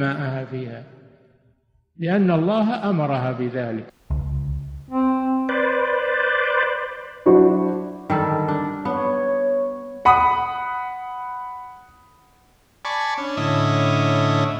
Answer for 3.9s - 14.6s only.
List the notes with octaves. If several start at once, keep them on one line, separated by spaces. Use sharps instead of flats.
C#2
C4
B4 C5 D5
F#3 D4 E4 F#4 C5 D5
D3 D#3 G3 A4
D4
B3 C#5
F#5 B5 D#6
D5 G#5 A5 B5 C#6
C#4 D4
A2 D3 C#4 E4 D#5